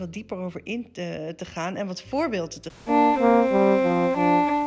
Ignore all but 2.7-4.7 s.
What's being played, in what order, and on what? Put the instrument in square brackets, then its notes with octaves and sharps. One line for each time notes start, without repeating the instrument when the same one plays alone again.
[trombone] A#3 [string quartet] D4
[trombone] A#3 [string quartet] C4
[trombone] G3
F3
[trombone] F3 [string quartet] D4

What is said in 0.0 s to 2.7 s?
wat dieper over in te, te gaan en wat voorbeelden te